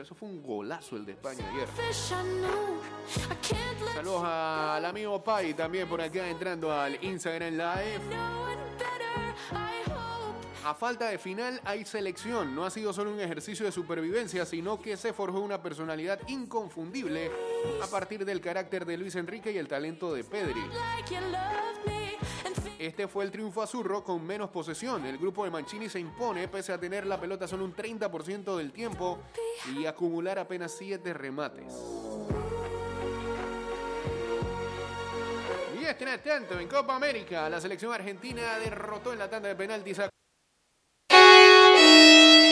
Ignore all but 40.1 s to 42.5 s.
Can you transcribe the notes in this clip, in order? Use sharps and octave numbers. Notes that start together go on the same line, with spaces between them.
F#4 G#4
D#4 E5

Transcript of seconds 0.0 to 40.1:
Eso fue un golazo el de España ayer. Saludos al amigo Pai también por acá entrando al Instagram Live. A falta de final hay selección. No ha sido solo un ejercicio de supervivencia, sino que se forjó una personalidad inconfundible a partir del carácter de Luis Enrique y el talento de Pedri. Este fue el triunfo azurro con menos posesión. El grupo de Mancini se impone pese a tener la pelota solo un 30% del tiempo y acumular apenas 7 remates. Mientras tanto, en Copa América, la selección argentina derrotó en la tanda de penaltis a